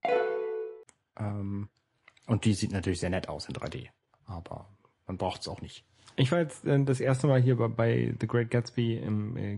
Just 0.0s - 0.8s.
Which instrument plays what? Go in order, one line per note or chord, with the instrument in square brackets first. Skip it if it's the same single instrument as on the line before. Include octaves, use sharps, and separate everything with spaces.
[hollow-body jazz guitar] F5
B4
A4
F#4